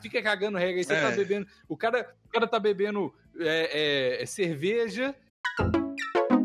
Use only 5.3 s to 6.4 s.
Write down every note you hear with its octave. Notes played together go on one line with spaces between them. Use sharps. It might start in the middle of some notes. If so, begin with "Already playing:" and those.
B5 F#6 G#6 A#6
A1 F2 G#3 A3 E6 F6
C#4 E4
E6 A6 A#6 D7
F4 A4 B4 C#5
G#3 B3 C4 D#4